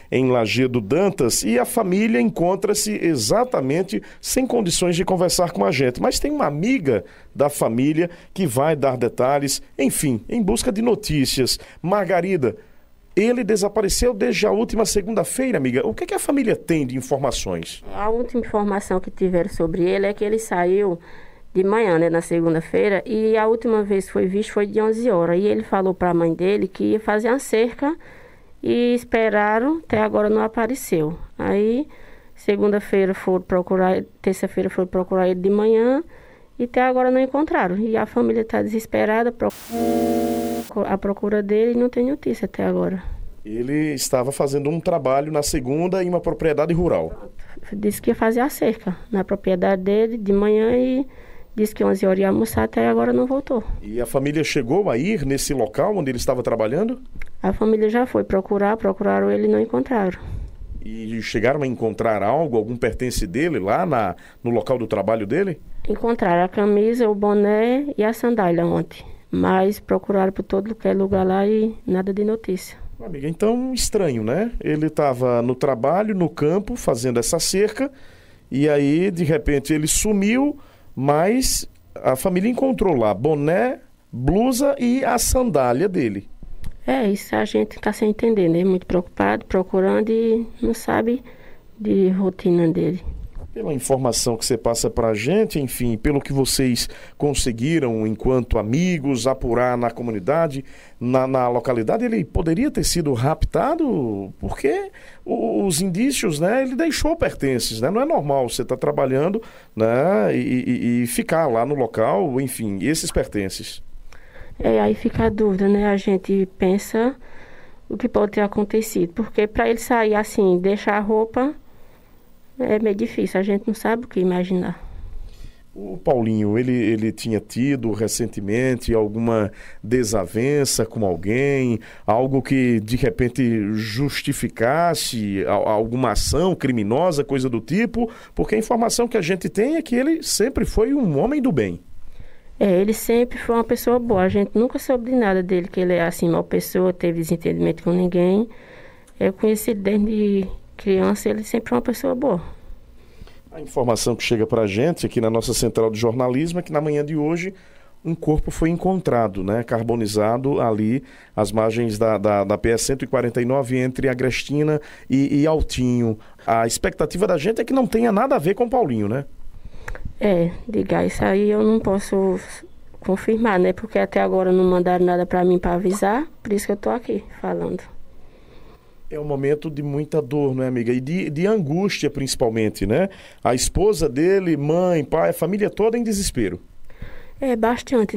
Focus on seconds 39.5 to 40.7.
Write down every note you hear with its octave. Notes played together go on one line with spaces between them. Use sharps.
E2 A#3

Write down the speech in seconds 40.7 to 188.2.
à procura dele e não tem notícia até agora. Ele estava fazendo um trabalho na segunda em uma propriedade rural. Disse que ia fazer a cerca na propriedade dele de manhã e disse que 11 horas ia almoçar, até agora não voltou. E a família chegou a ir nesse local onde ele estava trabalhando? A família já foi procurar, procuraram ele e não encontraram. E chegaram a encontrar algo, algum pertence dele lá na, no local do trabalho dele? Encontraram a camisa, o boné e a sandália ontem. Mas procuraram por todo lugar lá e nada de notícia. Amiga, então estranho, né? Ele estava no trabalho, no campo, fazendo essa cerca, e aí, de repente, ele sumiu, mas a família encontrou lá boné, blusa e a sandália dele. É, isso a gente está sem entender, né? Muito preocupado, procurando e não sabe de rotina dele pela informação que você passa para a gente, enfim, pelo que vocês conseguiram enquanto amigos apurar na comunidade, na, na localidade, ele poderia ter sido raptado? Porque os indícios, né, ele deixou pertences, né, não é normal você estar tá trabalhando, né, e, e, e ficar lá no local, enfim, esses pertences. É, aí fica a dúvida, né, a gente pensa o que pode ter acontecido, porque para ele sair assim, deixar a roupa é meio difícil, a gente não sabe o que imaginar. O Paulinho, ele, ele tinha tido recentemente alguma desavença com alguém, algo que de repente justificasse alguma ação criminosa, coisa do tipo, porque a informação que a gente tem é que ele sempre foi um homem do bem. É, ele sempre foi uma pessoa boa. A gente nunca soube de nada dele, que ele é assim, mal pessoa, teve desentendimento com ninguém. Eu conheci ele desde criança, ele sempre é uma pessoa boa. A informação que chega para a gente aqui na nossa central de jornalismo é que na manhã de hoje um corpo foi encontrado, né, carbonizado ali às margens da, da, da PS 149 entre Agrestina e, e Altinho. A expectativa da gente é que não tenha nada a ver com Paulinho, né? É, diga, isso aí eu não posso confirmar, né? Porque até agora não mandaram nada para mim para avisar, por isso que eu tô aqui falando. É um momento de muita dor, não é, amiga? E de, de angústia, principalmente, né? A esposa dele, mãe, pai, a família toda em desespero. É, bastante,